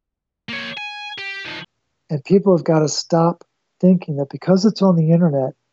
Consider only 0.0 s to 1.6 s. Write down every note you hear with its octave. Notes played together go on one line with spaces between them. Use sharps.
A#3 C#5
G#5
G4
D#3 F3